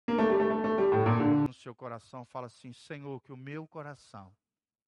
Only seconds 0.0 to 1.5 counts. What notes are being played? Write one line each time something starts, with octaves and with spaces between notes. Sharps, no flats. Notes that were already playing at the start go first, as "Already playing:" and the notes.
A#3
A3
G3
A3
A3
A3
G3
A2
A#2
D3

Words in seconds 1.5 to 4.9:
no seu coração, fala assim: Senhor, que o meu coração